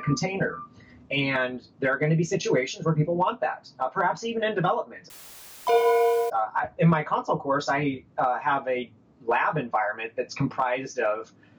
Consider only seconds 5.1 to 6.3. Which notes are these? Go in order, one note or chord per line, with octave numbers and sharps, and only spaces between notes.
A#4 F5 B5